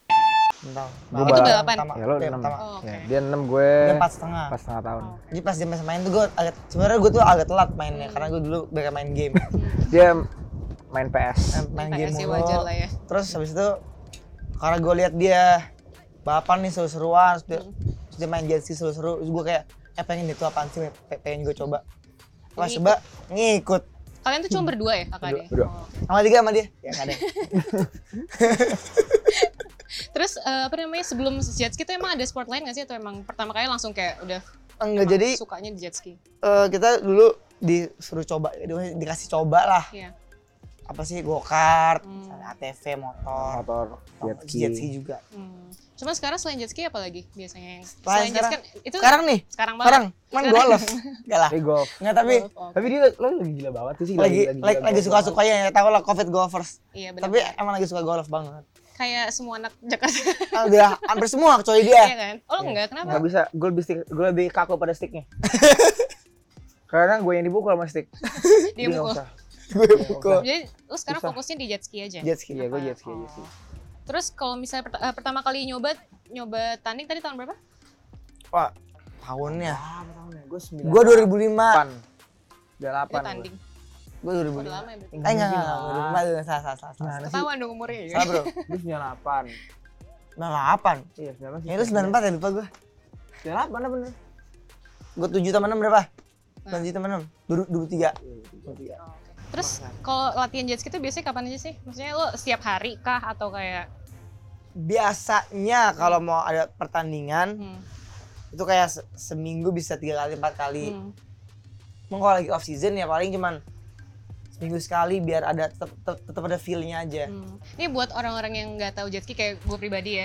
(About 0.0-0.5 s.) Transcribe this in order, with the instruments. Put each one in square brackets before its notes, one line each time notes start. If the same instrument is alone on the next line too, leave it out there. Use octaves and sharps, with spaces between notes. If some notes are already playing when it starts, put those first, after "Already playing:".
[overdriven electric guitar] A5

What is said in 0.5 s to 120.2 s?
6 tahun. Gua Itu balapan? Pertama, ya lo enam pertama. Oh, oke. ya, dia enam gue Dia empat setengah. pas setengah tahun Oh. Jadi pas dia masih main tuh gue agak, sebenarnya gue tuh agak telat mainnya karena gue dulu banyak main game. dia main PS main, main game PS sih mulu. wajar lah ya. Terus habis itu karena gue lihat dia balapan nih seru-seruan, Hmm. Dia main jet ski seru-seru, terus gue kayak eh pengen itu apaan sih, Pe- pengen gue coba. Pas coba ngikut. Kalian tuh cuma berdua ya kakak Berdua, adik? berdua. Oh. Sama tiga sama dia. Ya ada. Terus eh, apa namanya sebelum jet ski itu emang ada sport lain gak sih atau emang pertama kali langsung kayak udah Enggak jadi sukanya di jet ski? eh, kita dulu disuruh coba, di- dikasih coba lah. Iya. Apa sih go kart, Hmm. ATV, motor, motor jet ski, jet ski juga. Hmm. Cuma sekarang selain jet ski apa lagi biasanya yang Selain jet ski sekarang- kan itu Sekarang nih, sekarang sekarang banget. main golf. Enggak lah. Tapi golf Enggak tapi Golf, oh. tapi dia lo lagi gila banget tuh sih lagi lagi, lagi golf suka-sukanya ya tahu lah covid golfers. Iya benar. Tapi emang lagi suka golf banget. kayak semua anak Jakarta. Ah, udah hampir semua kecuali Iya dia. kan? Oh enggak, kenapa? nggak bisa gue lebih stick gue lebih kaku pada sticknya karena gue yang dipukul sama stick Dia mukul. Gue pukul. Jadi lu sekarang fokusnya di jet ski aja. Jet ski. iya gue jet ski Oh. aja sih Terus kalau misalnya pert- eh, pertama kali nyoba nyoba tanding tadi tahun berapa? Wah, tahunnya. ah tahunnya gue sembilan Gue 2005. delapan udah Itu delapan tanding. Gue Oh, 2005. udah lama ya berarti. Eh enggak, enggak, enggak, 2005 salah, salah, salah, salah. Ketahuan dong umurnya ya. Salah, Bro. gue sembilan delapan 98. iya sembilan Ya lu 94 ya lupa gue. sembilan delapan lah bener Gue 7 tambah 6 berapa? Nah. 7 tambah 6. 23. Oh, oke. Terus kalau latihan jet ski itu biasanya kapan aja sih? Maksudnya lo setiap hari kah atau kayak Biasanya kalau mau ada pertandingan hmm, itu kayak se- seminggu bisa tiga kali empat kali. hmm, Emang kalau lagi off season ya paling cuman seminggu sekali biar ada tetap ada feel-nya aja. hmm. Ini buat orang-orang yang nggak tahu jet ski kayak gue pribadi ya.